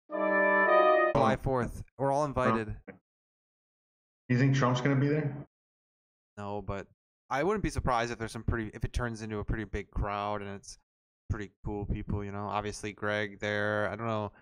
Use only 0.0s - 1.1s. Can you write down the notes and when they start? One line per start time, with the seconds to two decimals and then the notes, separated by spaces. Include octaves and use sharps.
0.13 G3 D#4 E4 A4 D5
0.66 F4 F#4 D5 D#5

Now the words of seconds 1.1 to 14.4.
July 4th. We're all invited. You think Trump's gonna be there? No, but I wouldn't be surprised if there's some pretty if it turns into a pretty big crowd and it's pretty cool people, you know. Obviously Greg there. I don't know.